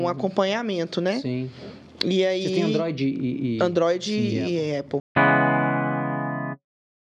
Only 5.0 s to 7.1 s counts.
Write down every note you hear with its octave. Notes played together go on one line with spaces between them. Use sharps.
C#3 E3 G#3 B3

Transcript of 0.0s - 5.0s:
um acompanhamento, né? Sim. E aí. Você tem Android e. e... Android e, e Apple.